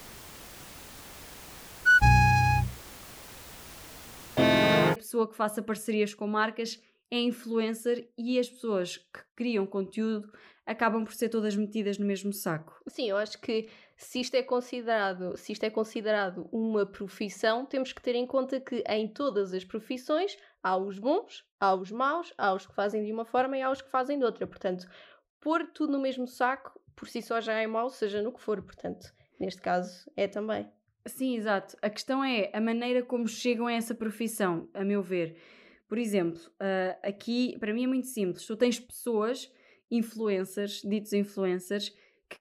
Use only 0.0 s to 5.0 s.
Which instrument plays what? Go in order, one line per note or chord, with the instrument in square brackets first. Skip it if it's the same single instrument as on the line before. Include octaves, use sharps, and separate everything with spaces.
[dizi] F#6
[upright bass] B1 F#2 [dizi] G#5
[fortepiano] F2 A2 C3 [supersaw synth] D#3 F3 G#3 [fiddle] A3 [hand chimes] D#5